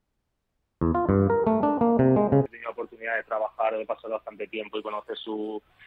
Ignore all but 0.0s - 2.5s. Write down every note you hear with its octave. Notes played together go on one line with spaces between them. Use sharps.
E2
F4
G2
A#4
A3
D4
A#3
C3
G#3
C#3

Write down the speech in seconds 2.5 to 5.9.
he tenido oportunidad de trabajar de pasar bastante tiempo y conocer su,